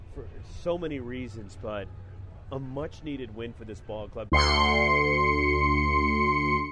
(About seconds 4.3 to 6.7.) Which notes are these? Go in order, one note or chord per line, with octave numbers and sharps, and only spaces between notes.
D2 C6 C#7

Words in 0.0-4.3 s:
for so many reasons, but a much needed win for this ball club.